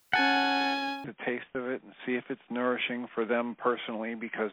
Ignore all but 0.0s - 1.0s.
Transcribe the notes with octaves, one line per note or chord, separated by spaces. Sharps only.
C#4 F#5 G#5 A5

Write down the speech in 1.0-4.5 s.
the taste of it and see if it's nourishing for them personally because